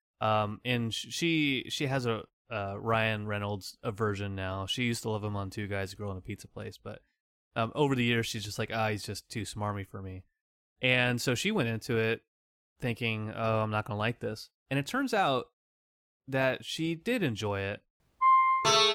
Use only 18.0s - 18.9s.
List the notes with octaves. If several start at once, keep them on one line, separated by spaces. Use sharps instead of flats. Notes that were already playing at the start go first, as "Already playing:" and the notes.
C6
A3 G#4